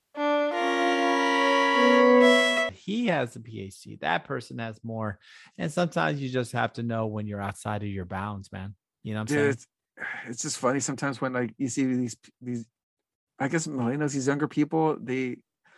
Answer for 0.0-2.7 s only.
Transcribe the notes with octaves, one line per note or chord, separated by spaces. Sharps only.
D4
C#4 F4 A#4
B5
C#5
B3
E5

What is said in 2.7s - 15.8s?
He has the PhD. That person has more. And sometimes you just have to know when you're outside of your bounds, man. You know what I'm dude, saying? it's, it's just funny sometimes when like you see these these, I guess millennials, these younger people, they